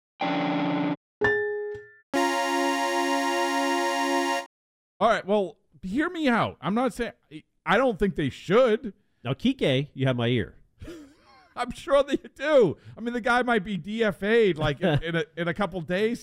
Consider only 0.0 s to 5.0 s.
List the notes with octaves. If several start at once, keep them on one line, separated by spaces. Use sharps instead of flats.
D3 F3 C#4 D4 G5
G#4 A6
C#4 F4 A#5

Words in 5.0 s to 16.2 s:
All right, well, hear me out. I'm not saying I don't think they should. now. Kike, you have my ear. I'm sure that you do. I mean, the guy might be DFA'd like in, in a in a couple days